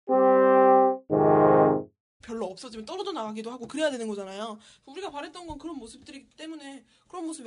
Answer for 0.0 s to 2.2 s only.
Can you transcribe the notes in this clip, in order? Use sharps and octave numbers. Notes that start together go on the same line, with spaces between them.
G3 C4 G4
F2 G#2 C3 D#3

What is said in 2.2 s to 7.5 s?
별로 없어지면 떨어져 나가기도 하고 그래야 되는 거잖아요. 우리가 바랬던 건 그런 모습들이기 때문에 그런 모습이